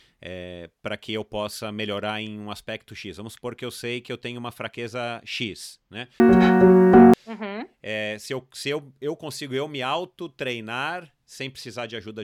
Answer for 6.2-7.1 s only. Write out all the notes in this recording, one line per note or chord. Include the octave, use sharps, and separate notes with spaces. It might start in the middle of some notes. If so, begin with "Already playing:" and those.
Already playing: A#3 F#4
F#3
F#3
A#3 F#4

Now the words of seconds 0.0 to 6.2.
é, para que eu possa melhorar em um aspecto X. Vamos supor que eu sei que eu tenho uma fraqueza X, né?